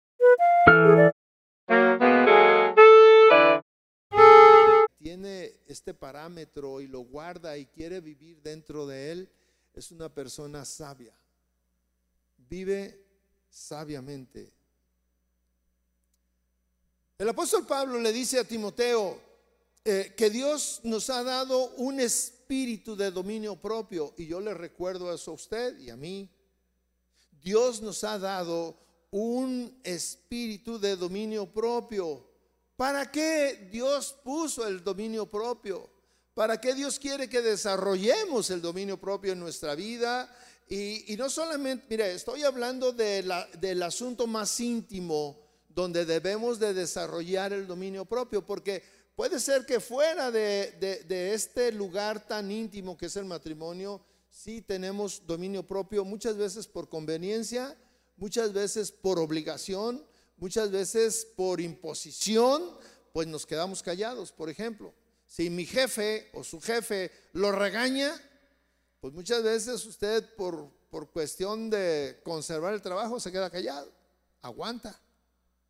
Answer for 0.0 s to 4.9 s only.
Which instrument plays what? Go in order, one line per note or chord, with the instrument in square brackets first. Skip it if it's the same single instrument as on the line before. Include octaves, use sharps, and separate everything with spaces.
[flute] B4
F5
[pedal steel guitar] E3 A4 F6
[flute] G#4
D5
[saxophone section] F#3 A#3
B2 G#3 A#3 B3
F#3 G#3 A#3 G#4 A4
A4
D3 E3 E4 B4 D5
[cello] G#4 A4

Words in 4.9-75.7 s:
tiene este parámetro y lo guarda y quiere vivir dentro de él, es una persona sabia. Vive sabiamente. El apóstol Pablo le dice a Timoteo eh, que Dios nos ha dado un espíritu de dominio propio. Y yo le recuerdo eso a usted y a mí. Dios nos ha dado un espíritu de dominio propio. ¿Para qué Dios puso el dominio propio? ¿Para qué Dios quiere que desarrollemos el dominio propio en nuestra vida? Y, no solamente, mire, estoy hablando de la, del asunto más íntimo donde debemos de desarrollar el dominio propio, porque Puede ser que fuera de, este lugar tan íntimo que es el matrimonio, sí tenemos dominio propio, muchas veces por conveniencia, muchas veces por obligación, muchas veces por imposición, pues nos quedamos callados. Por ejemplo, si mi jefe o su jefe lo regaña, pues muchas veces usted por, por cuestión de conservar el trabajo se queda callado, aguanta.